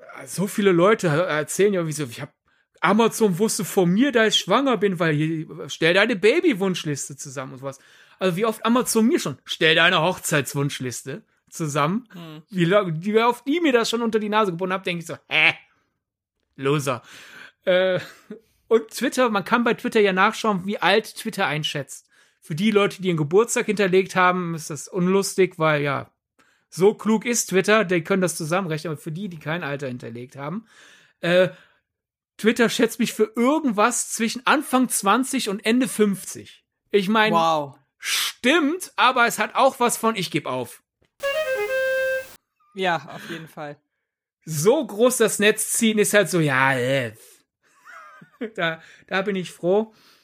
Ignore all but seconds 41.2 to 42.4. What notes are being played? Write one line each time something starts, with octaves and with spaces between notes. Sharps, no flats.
C#5
D#5
C5
G#4
C5